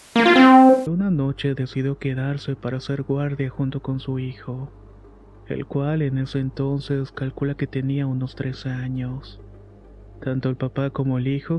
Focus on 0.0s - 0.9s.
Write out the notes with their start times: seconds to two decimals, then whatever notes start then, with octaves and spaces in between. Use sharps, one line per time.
0.16 A#3
0.26 F4
0.36 C4